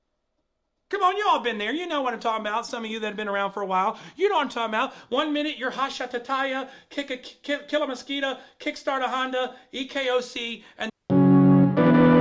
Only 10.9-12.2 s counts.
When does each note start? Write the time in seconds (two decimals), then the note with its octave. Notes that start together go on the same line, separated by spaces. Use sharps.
11.10 C#3 F#3 C#4
11.77 E3 B3 D4 B4 D5
11.94 B4 D5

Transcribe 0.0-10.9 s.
Come on, you all been there. You know what I'm talking about. Some of you that have been around for a while, you know what I'm talking about. One minute you're hashatataya, kick a kill, kill a mosquito, kickstart a Honda, EKOC, and